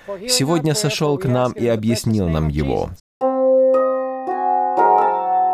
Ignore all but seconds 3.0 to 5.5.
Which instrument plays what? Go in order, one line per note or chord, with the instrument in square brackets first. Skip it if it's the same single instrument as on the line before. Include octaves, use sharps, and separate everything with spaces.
[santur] C4
D#5
F#4 G#5
F#3 G#3 A#4
A5 E6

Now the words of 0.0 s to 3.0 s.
сегодня сошел к нам нам и объяснил нам его.